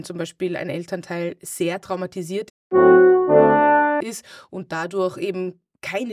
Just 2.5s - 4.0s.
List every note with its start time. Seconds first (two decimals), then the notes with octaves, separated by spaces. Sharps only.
2.72 A2 F#3 A3 C4 F#4
3.27 D2 D3 A3 C4 D4